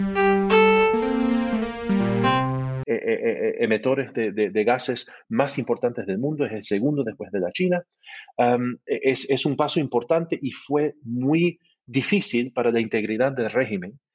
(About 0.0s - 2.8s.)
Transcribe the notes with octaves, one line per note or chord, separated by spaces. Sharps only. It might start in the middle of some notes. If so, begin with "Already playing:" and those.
Already playing: G3
G4
G3 A4
A#3
C4
C4
A#3
A#3
A3
A#3
G3
A#2
A#2
C3 C4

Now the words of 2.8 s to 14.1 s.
eh, eh, emitores de, gases más importantes del mundo, es el segundo después de la China, es, es un paso importante y fue muy difícil para la integridad del régimen